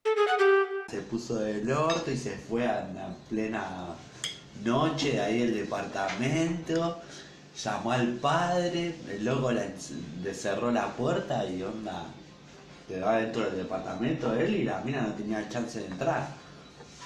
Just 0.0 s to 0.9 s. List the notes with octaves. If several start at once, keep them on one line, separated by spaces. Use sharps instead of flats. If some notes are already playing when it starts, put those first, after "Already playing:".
A4
G#4
F#5
G4